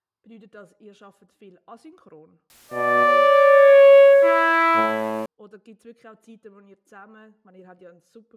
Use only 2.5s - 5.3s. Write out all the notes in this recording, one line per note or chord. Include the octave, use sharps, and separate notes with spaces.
B2 D5
C#5
E4
A2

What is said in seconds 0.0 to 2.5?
Bedeutet das, ihr arbeitet viel asynchron?